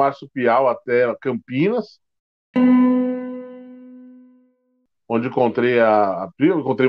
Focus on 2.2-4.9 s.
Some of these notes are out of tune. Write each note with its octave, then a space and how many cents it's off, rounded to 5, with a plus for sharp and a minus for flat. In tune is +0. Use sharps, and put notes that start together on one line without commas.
B3 +35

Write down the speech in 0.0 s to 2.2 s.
Márcio Pial até Campinas,